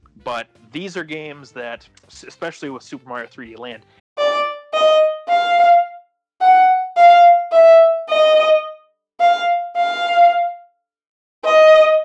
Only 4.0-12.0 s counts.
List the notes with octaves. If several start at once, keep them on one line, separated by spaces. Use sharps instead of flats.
D5
D#5
F5
F#5
F5
E5
D#5
F5
F5
D#5